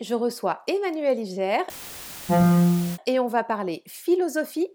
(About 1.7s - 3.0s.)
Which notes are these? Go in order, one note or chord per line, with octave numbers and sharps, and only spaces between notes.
F3